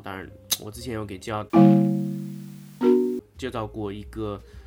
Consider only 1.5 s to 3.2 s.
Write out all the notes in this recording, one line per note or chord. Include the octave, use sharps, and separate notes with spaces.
D3 G3 A#3 E4
B3 D4 F#4 A#4